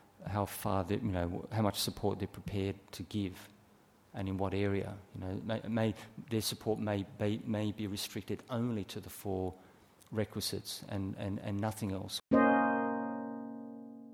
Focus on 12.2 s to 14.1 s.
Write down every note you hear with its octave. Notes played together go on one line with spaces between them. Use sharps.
A#3 C#4 C5 D#5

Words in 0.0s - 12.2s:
how far they, you know how much support they're prepared to give and in what area. You know, may, may, their support may be, may be restricted only to the four requisites and, and, and nothing else.